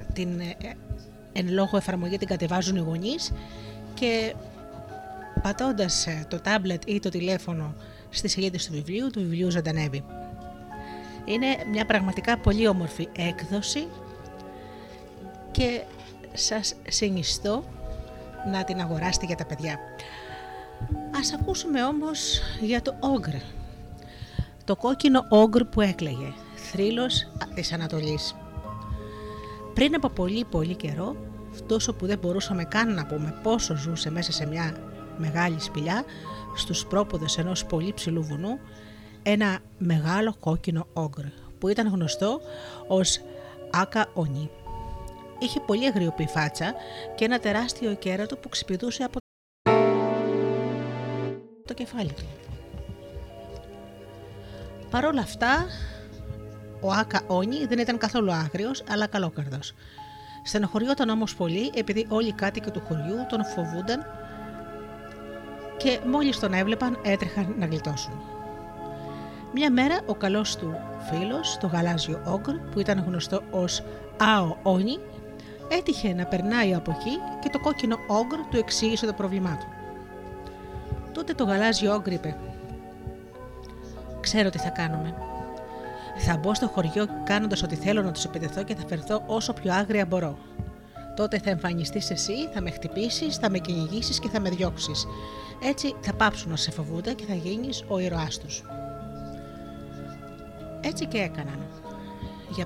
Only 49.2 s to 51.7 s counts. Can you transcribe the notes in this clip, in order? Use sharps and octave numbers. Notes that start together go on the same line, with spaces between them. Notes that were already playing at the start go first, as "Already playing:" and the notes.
B2 A3 A#3 D4 G4 A4 E5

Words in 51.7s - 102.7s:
το κεφάλι του. Παρ' όλα αυτά, ο Άκα Όνι δεν ήταν καθόλου άγριος, αλλά καλόκαρδος. Στενοχωριόταν όμως πολύ επειδή όλοι οι κάτοικοι του χωριού τον φοβούνταν και μόλις τον έβλεπαν έτρεχαν να γλιτώσουν. Μια μέρα ο καλός του φίλος, το γαλάζιο όγκρ που ήταν γνωστό ως Άο Όνι, έτυχε να περνάει από εκεί και το κόκκινο όγκρ του εξήγησε το πρόβλημά του. Τότε το γαλάζιο όγκρ είπε «Ξέρω τι θα κάνουμε. Θα μπω στο χωριό κάνοντας ό,τι θέλω να τους επιτεθώ και θα φερθώ όσο πιο άγρια μπορώ. Τότε θα εμφανιστείς εσύ, θα με χτυπήσεις, θα με κυνηγήσεις και θα με διώξεις. Έτσι θα πάψουν να σε φοβούνται και θα γίνεις ο ήρωάς τους. Έτσι και έκαναν. Για